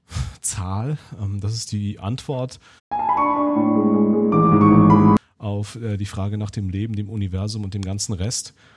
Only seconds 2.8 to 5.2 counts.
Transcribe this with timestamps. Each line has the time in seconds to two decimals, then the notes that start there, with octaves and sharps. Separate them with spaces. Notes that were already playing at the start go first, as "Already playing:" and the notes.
2.91 G#5
2.99 A5
3.09 B5
3.17 D4 C#6
3.36 D4
3.55 A2
3.75 G#3
3.94 G#3
4.13 G#3
4.32 A1 D6
4.52 G#2
4.61 C#6
4.71 A1
4.90 G#3 B5